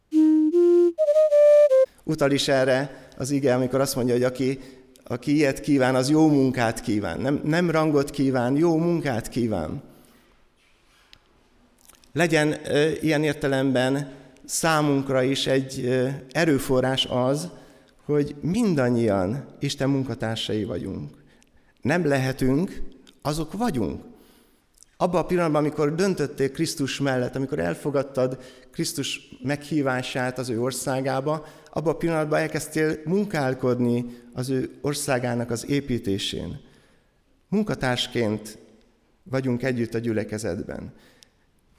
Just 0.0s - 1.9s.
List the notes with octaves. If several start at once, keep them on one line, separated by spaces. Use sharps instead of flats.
D#4
F4
D#5
D5
D#5
D5
C5